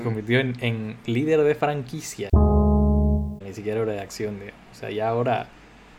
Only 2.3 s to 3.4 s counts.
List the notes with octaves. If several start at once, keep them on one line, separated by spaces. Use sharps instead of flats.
D2 G#3